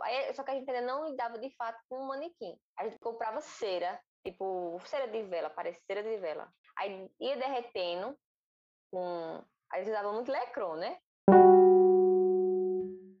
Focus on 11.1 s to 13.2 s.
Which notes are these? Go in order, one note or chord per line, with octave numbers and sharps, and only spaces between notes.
G3 F#4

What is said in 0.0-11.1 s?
Aí, só que a gente ainda não lidava de fato com um manequim. A gente comprava cera, tipo cera de vela, parece cera de vela. Aí ia derretendo com. Aí eles usavam muito lecron, né?